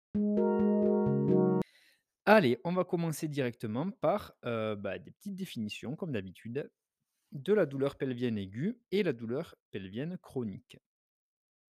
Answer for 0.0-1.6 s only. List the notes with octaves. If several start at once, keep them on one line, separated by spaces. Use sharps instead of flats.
G#3
F#4 A#4
G#3
F#4 A#4
C#3
F#3 D#4 F#4 A#4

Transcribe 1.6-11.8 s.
Allez, on va commencer directement par, bah, des petites définitions comme d'habitude, de la douleur pelvienne aiguë et la douleur pelvienne chronique.